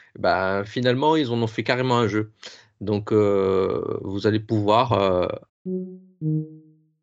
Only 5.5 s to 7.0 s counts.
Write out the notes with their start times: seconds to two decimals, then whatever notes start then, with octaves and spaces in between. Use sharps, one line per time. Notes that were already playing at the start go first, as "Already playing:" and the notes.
5.66 F#3
6.21 D#3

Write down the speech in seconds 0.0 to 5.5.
Bah, finalement, ils en ont fait carrément un jeu. Donc, euh, vous allez pouvoir, euh,